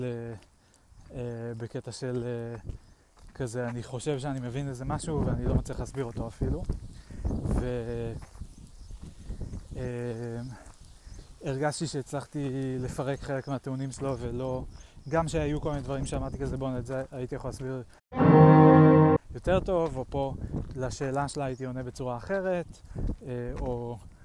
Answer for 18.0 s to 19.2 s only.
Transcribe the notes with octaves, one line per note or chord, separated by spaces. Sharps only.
F#2 D#3 C4